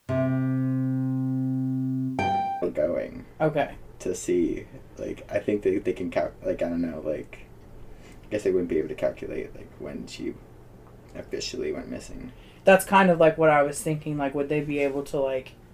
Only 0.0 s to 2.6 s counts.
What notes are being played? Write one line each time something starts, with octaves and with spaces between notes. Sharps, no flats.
C3
G5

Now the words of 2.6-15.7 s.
were going Okay. to see. Like, I think they, they can cal- like I don't know like. I guess they wouldn't be able to calculate like when she officially went missing. That's kind of like what I was thinking. Like, would they be able to like